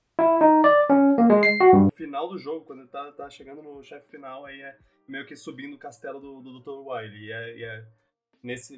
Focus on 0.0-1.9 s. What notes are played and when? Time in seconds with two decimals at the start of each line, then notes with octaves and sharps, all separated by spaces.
0.19 E4
0.41 D#4
0.64 D5
0.90 C#4
1.18 A#3
1.30 G#3
1.43 C7
1.60 F#4
1.73 G2